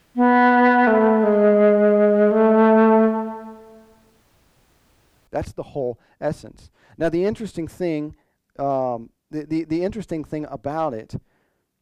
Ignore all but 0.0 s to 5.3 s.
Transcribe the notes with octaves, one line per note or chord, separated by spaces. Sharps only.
B3
A3
G#3
A3